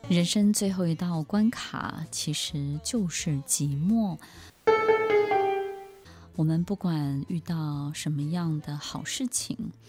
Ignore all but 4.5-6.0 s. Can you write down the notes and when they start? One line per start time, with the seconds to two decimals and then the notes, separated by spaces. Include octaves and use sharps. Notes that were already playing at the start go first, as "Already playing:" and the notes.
4.67 A4
4.88 A4
5.10 G#4
5.31 G4